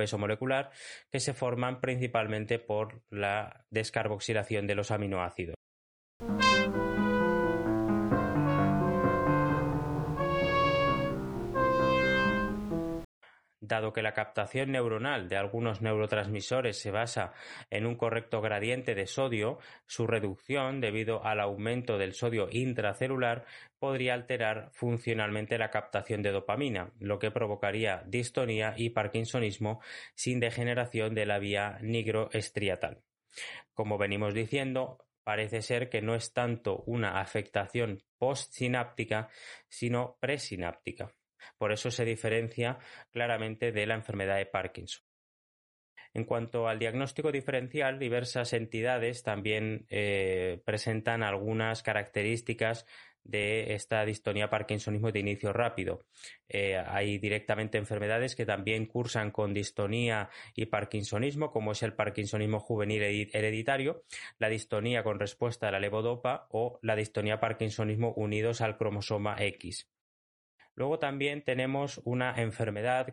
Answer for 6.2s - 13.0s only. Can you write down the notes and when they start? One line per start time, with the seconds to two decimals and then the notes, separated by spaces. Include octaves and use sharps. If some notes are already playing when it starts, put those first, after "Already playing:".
Already playing: A#3
6.29 G#2
6.40 C5
6.52 G3
6.74 A2 B4
6.97 G#3
7.20 F3
7.43 A2
7.66 A2
7.88 G#3
8.11 G1 C5
8.35 D3
8.46 C#5
8.58 G2
8.80 F#3 C5
9.04 G1
9.27 D3
9.50 E1
9.73 D3
9.96 D#2
10.18 F3 C#5
10.42 E1
10.64 D3
10.87 C2
11.10 G3
11.33 A#2
11.56 C2 C5
11.79 C2
12.02 G3
12.25 G#2
12.48 G#3
12.71 E3